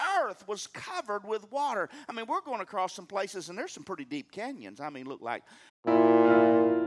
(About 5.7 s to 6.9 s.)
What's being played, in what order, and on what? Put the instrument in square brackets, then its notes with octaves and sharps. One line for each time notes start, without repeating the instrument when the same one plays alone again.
[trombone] A#2 [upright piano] E4
[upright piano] F4
E4